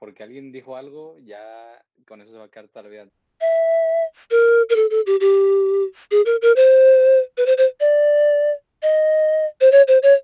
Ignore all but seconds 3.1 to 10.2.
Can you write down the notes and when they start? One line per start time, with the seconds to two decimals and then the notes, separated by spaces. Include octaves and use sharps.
3.41 E5
4.31 A#4
4.70 A#4
4.76 A4
4.90 A4
5.06 G4
5.20 G4
6.11 G#4
6.26 A#4
6.42 A#4
6.56 C5
7.37 B4
7.46 C5
7.58 C5
7.80 D5
8.83 D#5
9.61 C5
9.72 C#5
9.88 C5
10.03 C#5